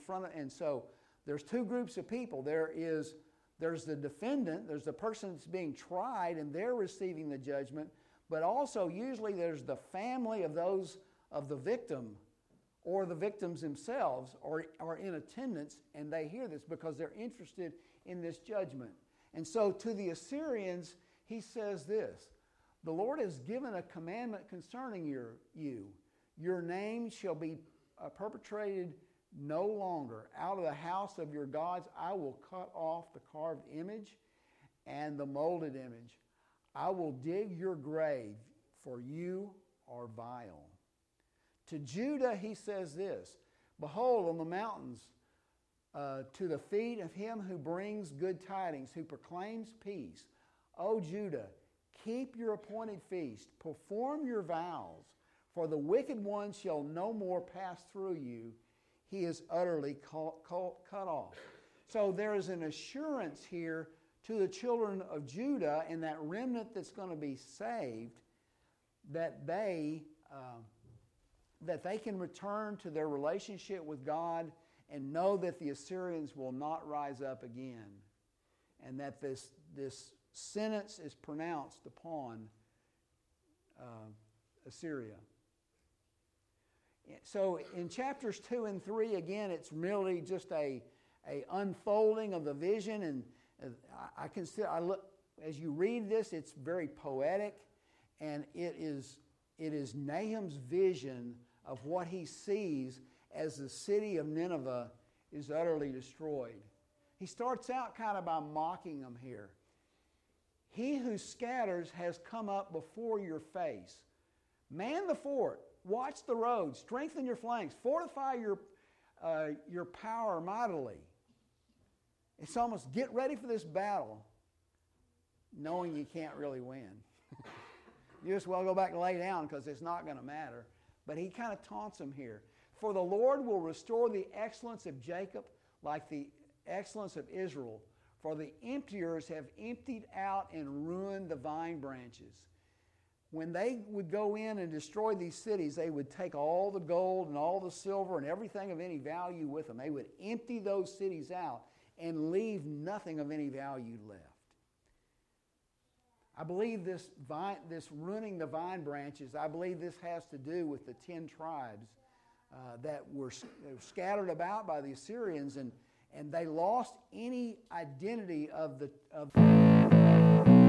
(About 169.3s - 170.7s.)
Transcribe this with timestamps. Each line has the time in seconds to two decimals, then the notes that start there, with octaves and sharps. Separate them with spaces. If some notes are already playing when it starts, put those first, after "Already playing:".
169.37 A2 E3 A3
169.91 A2 E3 A3
170.46 B2 F#3 B3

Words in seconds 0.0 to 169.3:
front of, and so there's two groups of people. There is, there's the defendant, there's the person that's being tried, and they're receiving the judgment, but also usually there's the family of those of the victim or the victims themselves are, are in attendance and they hear this because they're interested in this judgment. And so to the Assyrians, he says this The Lord has given a commandment concerning your, you your name shall be uh, perpetrated no longer. Out of the house of your gods, I will cut off the carved image and the molded image. I will dig your grave, for you are vile. To Judah, he says this Behold, on the mountains, uh, to the feet of him who brings good tidings, who proclaims peace. O Judah, keep your appointed feast, perform your vows for the wicked one shall no more pass through you. He is utterly cut off. So there is an assurance here to the children of Judah and that remnant that's going to be saved that they, uh, that they can return to their relationship with God and know that the Assyrians will not rise up again, and that this, this sentence is pronounced upon uh, Assyria. So in chapters 2 and 3, again, it's merely just a, a unfolding of the vision. And uh, I, I consider, I look, as you read this, it's very poetic, and it is, it is Nahum's vision of what he sees as the city of Nineveh is utterly destroyed. He starts out kind of by mocking them here. He who scatters has come up before your face. Man the fort, watch the road, strengthen your flanks, fortify your, uh, your power mightily. It's almost get ready for this battle, knowing you can't really win. you just well go back and lay down because it's not going to matter. But he kind of taunts them here. For the Lord will restore the excellence of Jacob like the excellence of Israel. For the emptiers have emptied out and ruined the vine branches. When they would go in and destroy these cities, they would take all the gold and all the silver and everything of any value with them. They would empty those cities out and leave nothing of any value left. I believe this, vine, this ruining the vine branches, I believe this has to do with the ten tribes uh, that were scattered about by the Assyrians, and, and they lost any identity of the, of